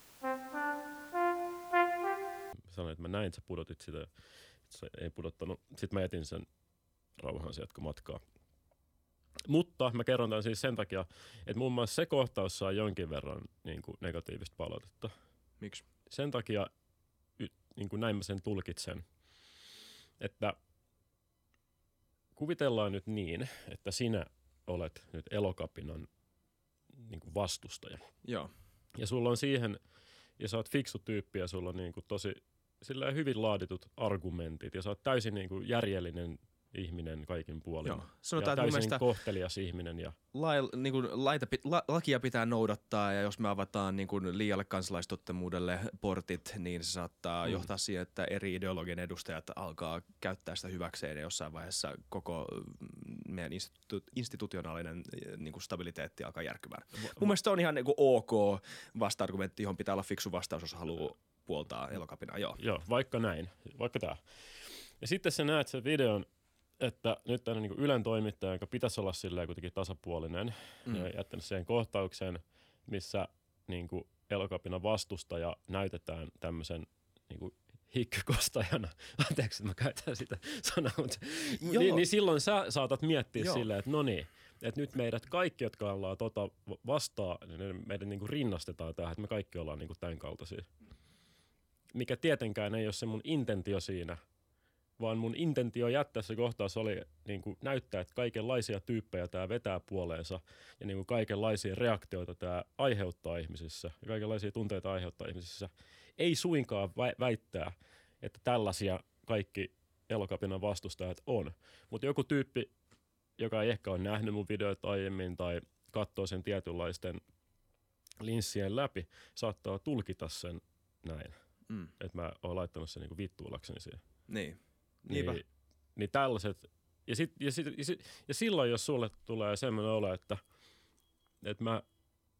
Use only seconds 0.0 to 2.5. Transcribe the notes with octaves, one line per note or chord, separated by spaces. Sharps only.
C4
D4
F4
F4
G4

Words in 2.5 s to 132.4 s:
Sanoin, että mä näin, että sä pudotit sitä ja se ei pudottanut. Sitten mä jätin sen rauhan sieltä, matkaa. Mutta mä kerron tämän siis sen takia, että muun muassa se kohtaus saa jonkin verran niin kuin negatiivista palautetta. Miksi? Sen takia, niin kuin näin mä sen tulkitsen, että kuvitellaan nyt niin, että sinä olet nyt elokapinan niin kuin vastustaja. Joo. Ja sulla on siihen, ja sä oot fiksu tyyppi ja sulla on niin kuin tosi sillä hyvin laaditut argumentit ja sä oot täysin niin kuin järjellinen ihminen kaikin puolin. Joo. Ja Sanotaan, mun täysin mielestä kohtelias ihminen. Ja, lail, niin kuin laita, la, lakia pitää noudattaa ja jos me avataan niin kuin liialle kansalaistottemuudelle portit, niin se saattaa mm. johtaa siihen, että eri ideologian edustajat alkaa käyttää sitä hyväkseen ja jossain vaiheessa koko mm, meidän institu- institutionaalinen eh, niin kuin stabiliteetti alkaa järkymään. Mun mielestä on ihan niin kuin ok vasta-argumentti, johon pitää olla fiksu vastaus, jos haluaa puoltaa elokapinaa. Joo. joo, vaikka näin, vaikka tämä. Ja sitten sä näet sen videon, että nyt tämä niin Ylen toimittaja, joka pitäisi olla silleen kuitenkin tasapuolinen, mm. ja jättänyt siihen kohtauksen, missä niin kuin elokapinan vastustaja näytetään tämmöisen niin kuin hikkykostajana. Anteeksi, että mä käytän sitä sanaa, mutta niin, niin silloin sä saatat miettiä Joo. silleen, että no niin, että nyt meidät kaikki, jotka ollaan tota vastaan, niin meidän niin kuin rinnastetaan tähän, että me kaikki ollaan niin kuin tämän kaltaisia. Mikä tietenkään ei ole se mun intentio siinä– vaan mun intentio jättää se kohtaus oli niin kuin näyttää, että kaikenlaisia tyyppejä tämä vetää puoleensa ja niin kuin kaikenlaisia reaktioita tämä aiheuttaa ihmisissä ja kaikenlaisia tunteita aiheuttaa ihmisissä. Ei suinkaan väittää, että tällaisia kaikki elokapinan vastustajat on, mutta joku tyyppi, joka ei ehkä ole nähnyt mun videoita aiemmin tai katsoo sen tietynlaisten linssien läpi, saattaa tulkita sen näin. Mm. Että mä oon laittanut sen niin vittuulakseni siihen. Niin. Niinpä. Niin, niin tällaiset, ja, sit, ja, sit, ja, sit, ja silloin jos sulle tulee semmoinen olo, että, että mä